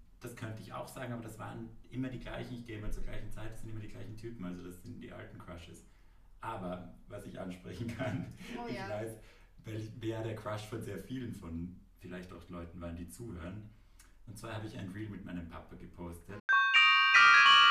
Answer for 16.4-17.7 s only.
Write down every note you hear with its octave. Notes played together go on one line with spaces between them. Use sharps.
C#6 G6
D#6 A#6 D7 F7
D6 D#6 F6 A#6 B6 D#7
G#6 D#7
C#6 F#7